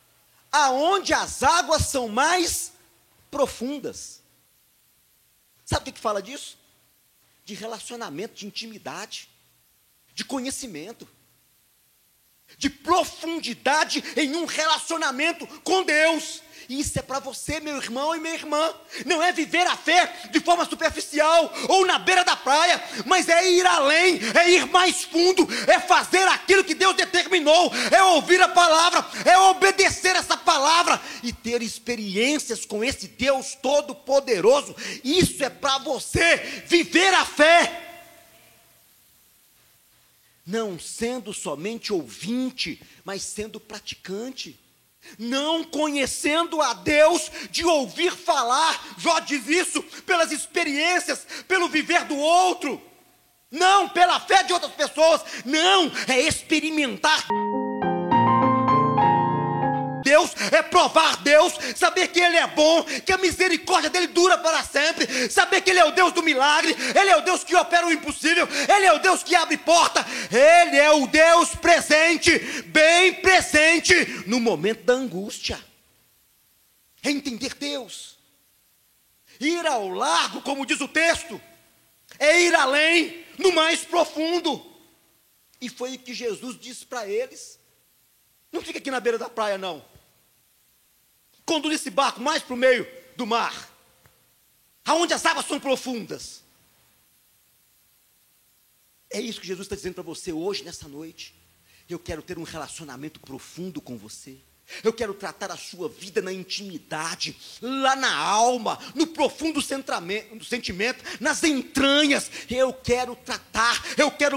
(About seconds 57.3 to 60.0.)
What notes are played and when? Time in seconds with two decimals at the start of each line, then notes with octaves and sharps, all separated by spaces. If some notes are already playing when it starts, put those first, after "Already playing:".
Already playing: G#3 A#5
57.53 C4
57.82 F3 G5
58.11 A#2 A#5
58.27 C6
58.41 C4 C6
58.68 D3 C6
58.97 G#5
59.01 F3 A#5
59.32 D3
59.62 C4 G#5